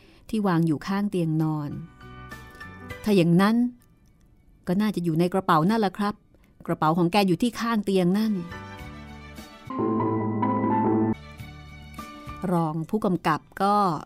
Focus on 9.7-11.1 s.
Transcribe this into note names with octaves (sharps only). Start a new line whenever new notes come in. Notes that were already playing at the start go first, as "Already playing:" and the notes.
Already playing: C4 C6
A2
A2 B5
G#3
C4 B5
A2
A5
A2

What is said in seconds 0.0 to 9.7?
ที่วางอยู่ข้างเตียงนอนถ้าอย่างนั้นก็น่าจะอยู่ในกระเป๋านั่นแหละครับกระเป๋าของแกอยู่ที่ข้างเตียงนั่น